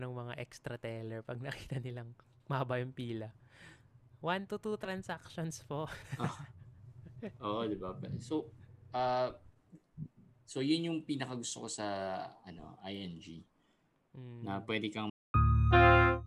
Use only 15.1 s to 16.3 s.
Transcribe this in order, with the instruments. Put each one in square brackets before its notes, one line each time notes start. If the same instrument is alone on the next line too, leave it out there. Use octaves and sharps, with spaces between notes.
[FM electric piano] D2 A2 D#6
[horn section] C4 F4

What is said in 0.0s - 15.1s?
ng mga extra teller pag nakita nilang mahaba yung pila. One to two transactions po. Oo, di ba? So, uh, so yun yung pinaka gusto ko sa ano, ING Mm. na pwede kang